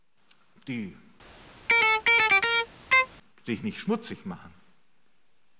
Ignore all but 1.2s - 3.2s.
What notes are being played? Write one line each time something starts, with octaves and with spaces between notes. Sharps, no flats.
A#4
A4
A#4
A4
G4
A#4
C5